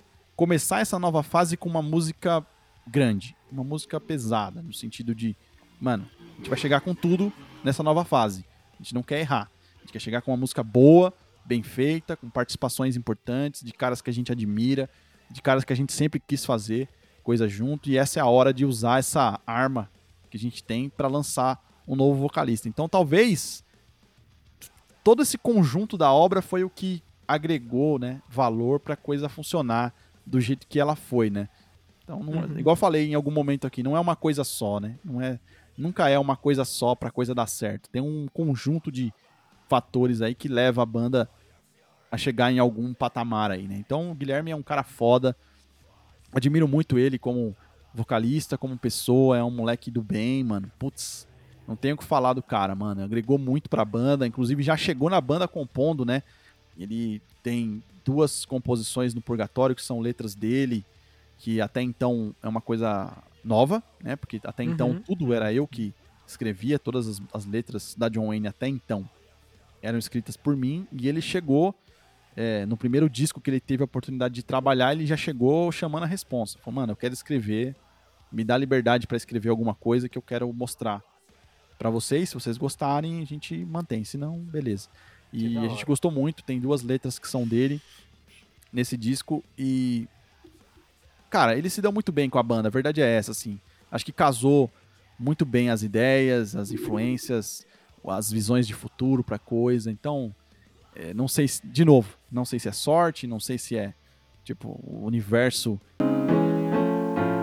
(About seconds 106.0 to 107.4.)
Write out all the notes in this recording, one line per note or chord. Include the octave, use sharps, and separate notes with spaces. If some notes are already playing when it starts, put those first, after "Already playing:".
Already playing: C#3 G#3 C4 D#4
E3 G#3 C#4
F3 A3 C#4
A2 F3 A3 C#4 F4